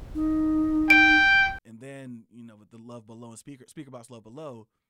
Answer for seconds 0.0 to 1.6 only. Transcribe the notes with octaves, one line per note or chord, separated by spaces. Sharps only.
D#4
G5 D7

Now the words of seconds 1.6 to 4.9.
And then, you know, with the Love Below and Speaker Speakerboxxx Love Below,